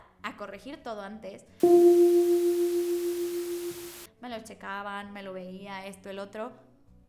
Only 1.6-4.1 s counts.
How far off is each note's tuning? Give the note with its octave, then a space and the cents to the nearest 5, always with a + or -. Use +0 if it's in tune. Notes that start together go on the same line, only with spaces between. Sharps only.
F4 -5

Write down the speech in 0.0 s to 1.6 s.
a corregir todo antes.